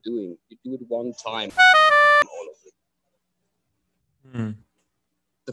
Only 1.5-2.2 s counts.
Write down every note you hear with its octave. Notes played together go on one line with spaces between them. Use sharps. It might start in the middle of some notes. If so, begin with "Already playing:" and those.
F#5
D#5
D5